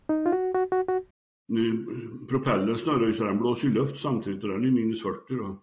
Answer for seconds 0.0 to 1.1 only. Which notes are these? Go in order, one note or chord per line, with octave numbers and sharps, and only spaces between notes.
D#4
F4
F#4
F#4
F#4
F#4